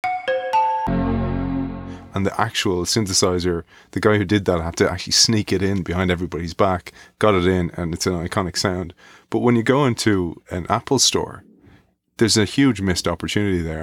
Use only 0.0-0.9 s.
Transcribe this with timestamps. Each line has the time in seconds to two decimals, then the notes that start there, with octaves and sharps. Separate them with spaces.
0.04 F#5
0.28 C5
0.53 A5